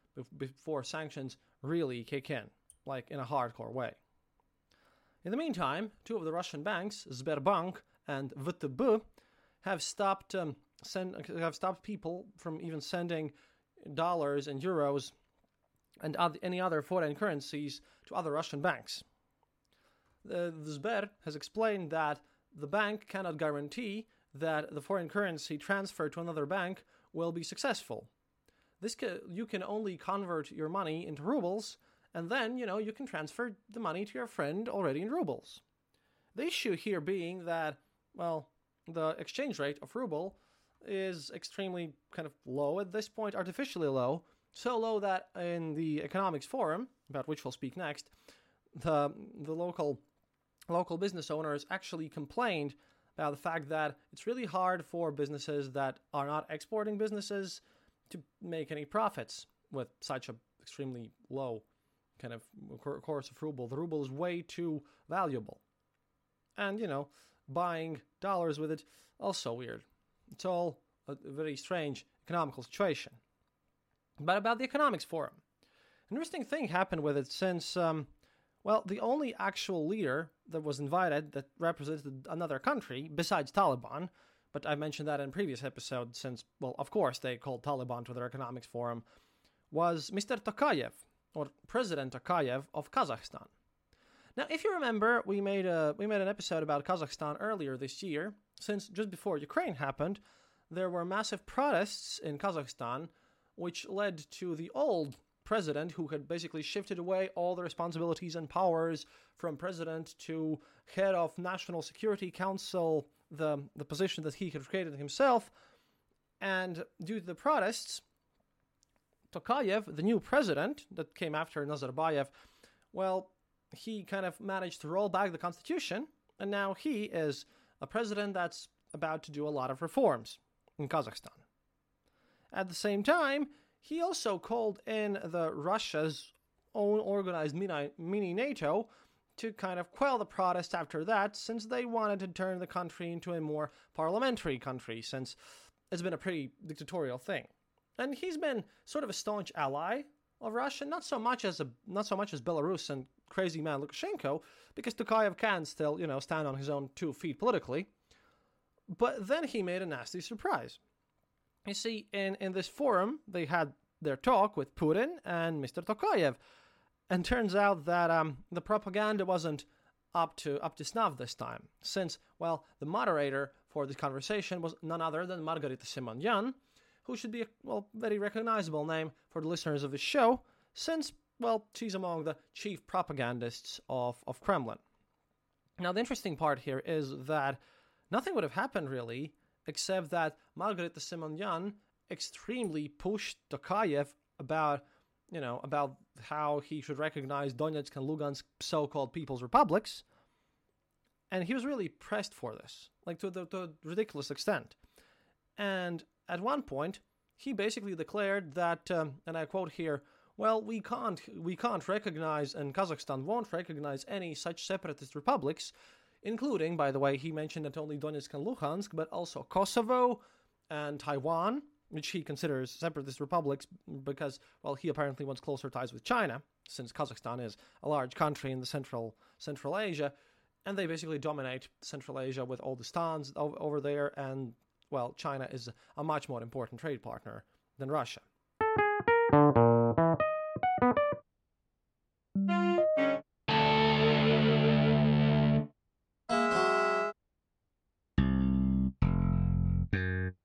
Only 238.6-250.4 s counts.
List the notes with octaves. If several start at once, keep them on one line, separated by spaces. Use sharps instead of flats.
A4
G#4
A#4
D3
A#2
E3
D#5
F#5
B3
D5
G3
F4
D#5
D3 G3 C#4
D2 A4
G#3 A#3 E5
F#3 C4
C2
F1
F#2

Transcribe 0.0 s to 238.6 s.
before sanctions really kick in, like in a hardcore way. In the meantime, two of the Russian banks, Sberbank and VTB have stopped um, send have stopped people from even sending dollars and euros and any other foreign currencies to other Russian banks. The, the Sber has explained that the bank cannot guarantee that the foreign currency transferred to another bank will be successful. This ca- you can only convert your money into rubles, and then you know you can transfer the money to your friend already in rubles. The issue here being that well, the exchange rate of ruble is extremely kind of low at this point, artificially low, so low that in the economics forum, about which we'll speak next, the the local local business owners actually complained about the fact that it's really hard for businesses that are not exporting businesses to make any profits with such a extremely low kind of course of ruble. The ruble is way too valuable. And, you know, buying dollars with it, also weird. It's all a very strange economical situation. But about the economics forum, an interesting thing happened with it since, um, well, the only actual leader that was invited that represented another country besides Taliban, but I mentioned that in previous episode since, well, of course they called Taliban to their economics forum, was Mr. Tokayev, or President Tokayev of Kazakhstan. Now, if you remember, we made a we made an episode about Kazakhstan earlier this year. Since just before Ukraine happened, there were massive protests in Kazakhstan, which led to the old president who had basically shifted away all the responsibilities and powers from president to head of National Security Council, the the position that he had created himself. And due to the protests, Tokayev, the new president that came after Nazarbayev, well, he kind of managed to roll back the constitution, and now he is a president that's about to do a lot of reforms in Kazakhstan. At the same time, he also called in the Russia's own organized mini NATO to kind of quell the protest after that, since they wanted to turn the country into a more parliamentary country, since it's been a pretty dictatorial thing. And he's been sort of a staunch ally of Russia, not so much as a not so much as Belarus and crazy man Lukashenko, because Tokayev can still, you know, stand on his own two feet politically. But then he made a nasty surprise. You see, in, in this forum, they had their talk with Putin and Mr. Tokayev. And turns out that um, the propaganda wasn't up to up to snuff this time, since well, the moderator for this conversation was none other than Margarita Simonyan, who should be a well very recognizable name for the listeners of the show, since well she's among the chief propagandists of of Kremlin. Now the interesting part here is that nothing would have happened really, except that Margarita Simonyan extremely pushed Tokayev about you know, about how he should recognize Donetsk and Lugansk so-called people's republics, and he was really pressed for this, like to the to a ridiculous extent. And at one point, he basically declared that, um, and I quote here, "Well, we can't we can't recognize, and Kazakhstan won't recognize any such separatist republics." Including, by the way, he mentioned not only Donetsk and Luhansk, but also Kosovo and Taiwan, which he considers separatist republics because, well, he apparently wants closer ties with China, since Kazakhstan is a large country in the central Central Asia, and they basically dominate Central Asia with all the stans over there, and well, China is a much more important trade partner than Russia.